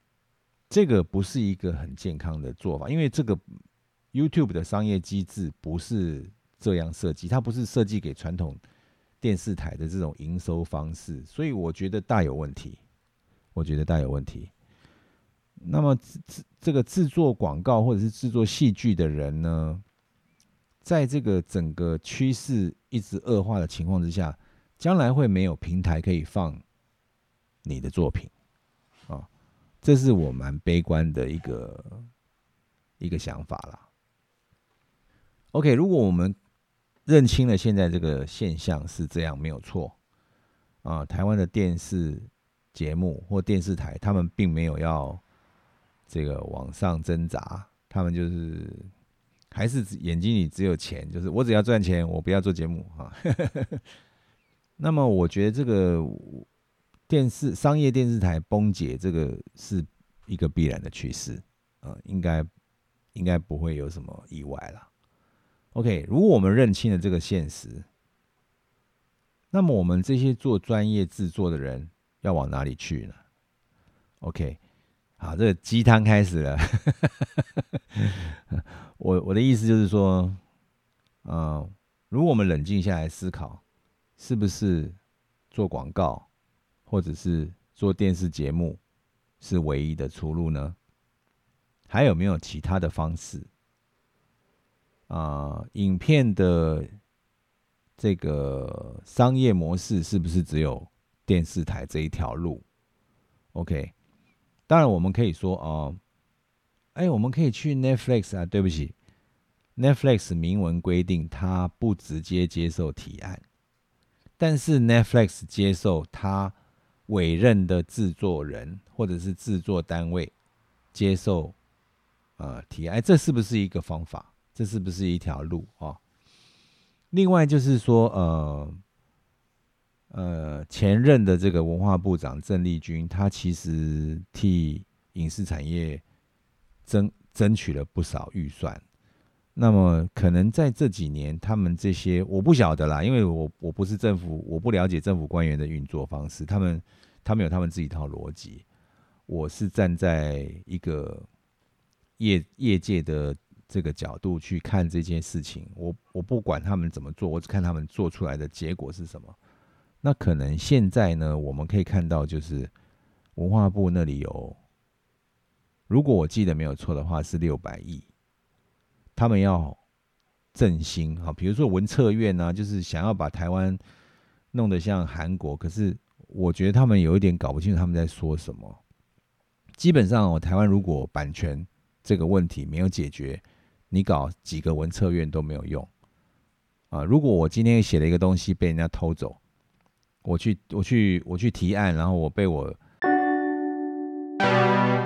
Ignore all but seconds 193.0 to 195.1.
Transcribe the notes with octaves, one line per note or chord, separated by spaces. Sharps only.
D4 F#4 A6
B2 G3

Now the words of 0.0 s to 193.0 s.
这个不是一个很健康的做法，因为这个 YouTube 的商业机制不是这样设计，它不是设计给传统 电视台的这种营收方式，所以我觉得大有问题。我觉得大有问题。那么，制这个制作广告或者是制作戏剧的人呢，在这个整个趋势一直恶化的情况之下，将来会没有平台可以放你的作品啊，这是我蛮悲观的一个一个想法啦。OK，如果我们 认清了现在这个现象是这样，没有错啊，台湾的电视。节目或电视台，他们并没有要这个往上挣扎，他们就是还是眼睛里只有钱，就是我只要赚钱，我不要做节目啊。那么，我觉得这个电视商业电视台崩解，这个是一个必然的趋势啊，应该应该不会有什么意外了。OK，如果我们认清了这个现实，那么我们这些做专业制作的人。要往哪里去呢？OK，好，这个鸡汤开始了。我我的意思就是说，嗯，如果我们冷静下来思考，是不是做广告或者是做电视节目是唯一的出路呢？还有没有其他的方式？啊，影片的这个商业模式是不是只有？电视台这一条路，OK，当然我们可以说哦，哎，我们可以去 Netflix 啊。对不起，Netflix 明文规定他不直接接受提案，但是 Netflix 接受他 委任的制作人或者是制作单位接受呃提案，这是不是一个方法？这是不是一条路啊？另外就是说呃。呃，前任的这个文化部长郑丽君，他其实替影视产业争争取了不少预算。那么，可能在这几年，他们这些我不晓得啦，因为我我不是政府，我不了解政府官员的运作方式。他们他们有他们自己一套逻辑。我是站在一个业业界的这个角度去看这件事情。我我不管他们怎么做，我只看他们做出来的结果是什么。那可能现在呢，我们可以看到，就是文化部那里有，如果我记得没有错的话，是六百亿，他们要振兴啊，比如说文策院呢，就是想要把台湾弄得像韩国，可是我觉得他们有一点搞不清楚他们在说什么。基本上，哦，台湾如果版权这个问题没有解决，你搞几个文策院都没有用啊。如果我今天写了一个东西被人家偷走，我去，我去，我去提案，然后我被我